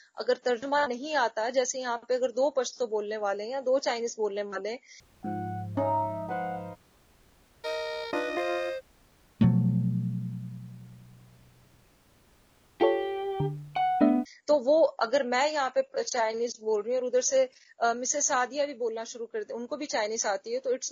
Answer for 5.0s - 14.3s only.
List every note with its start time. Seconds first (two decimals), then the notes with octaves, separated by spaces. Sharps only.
5.24 G#2 F3 F#5
5.77 C#4 D#4 E5 A#5
6.29 B4 C5 F5 F#5
7.64 A#4 D#5
8.13 D4 D#4 F4 B4 D#5
8.37 F4 C5
9.41 B2 F3 F#3 A3
12.81 F4 G4 A4 C#5
13.40 D3
13.76 F#5
14.01 A3 B3 D4 E5